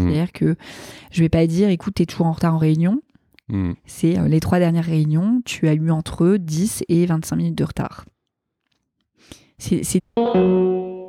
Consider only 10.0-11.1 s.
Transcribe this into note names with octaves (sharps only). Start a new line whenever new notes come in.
A#3
B3
F#3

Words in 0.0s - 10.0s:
C'est-à-dire que je vais pas dire, écoute, t'es toujours en retard en réunion. Mm. C'est euh, les trois dernières réunions, tu as eu entre 10 et 25 minutes de retard. C'est